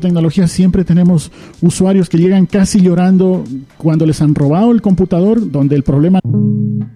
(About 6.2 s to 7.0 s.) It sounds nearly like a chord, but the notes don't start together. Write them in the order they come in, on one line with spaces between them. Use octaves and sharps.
A#2 D3 G#3